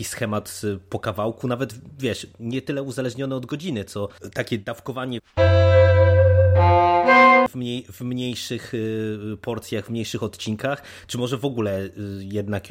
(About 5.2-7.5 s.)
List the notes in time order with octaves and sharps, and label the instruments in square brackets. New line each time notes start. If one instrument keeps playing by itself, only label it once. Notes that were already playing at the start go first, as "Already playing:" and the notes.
[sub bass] F#2 [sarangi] E4 [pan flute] C5
[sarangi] F3
[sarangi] B3 [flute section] C5